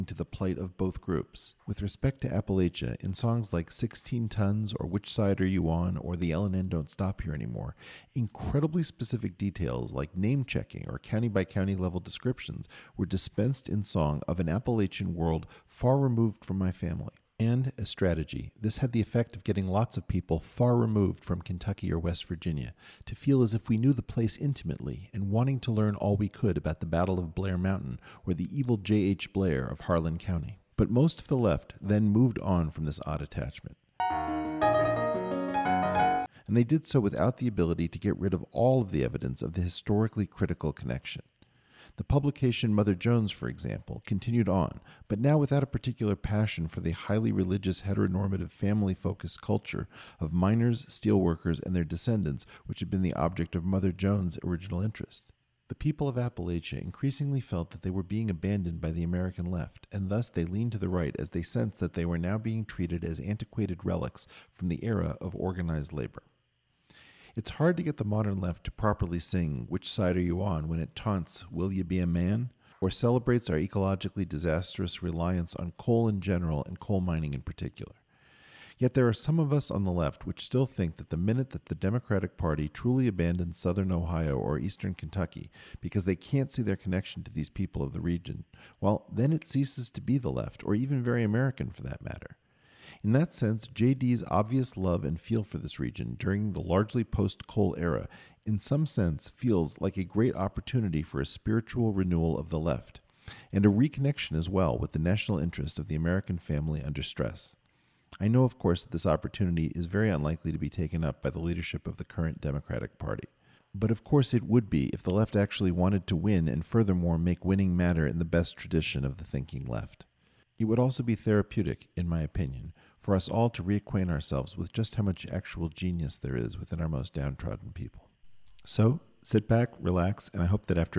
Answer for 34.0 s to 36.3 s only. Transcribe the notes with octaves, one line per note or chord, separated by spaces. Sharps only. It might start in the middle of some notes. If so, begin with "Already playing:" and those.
Already playing: F#5 A#5
D#2
D#3
D#3
A#1 D#5 G#5
D#5
A#1
D#5
A#3 D#5
F#3
C#4
C#4
G#5
F#2 F#5
F#1 D#5
G#5
F#1 F#5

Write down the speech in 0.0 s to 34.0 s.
to the plight of both groups. With respect to Appalachia, in songs like 16 Tons or Which Side Are You On or The L&N Don't Stop Here Anymore, incredibly specific details like name checking or county by county level descriptions were dispensed in song of an Appalachian world far removed from my family. And a strategy, this had the effect of getting lots of people far removed from Kentucky or West Virginia to feel as if we knew the place intimately and wanting to learn all we could about the Battle of Blair Mountain or the evil J.H. Blair of Harlan County. But most of the left then moved on from this odd attachment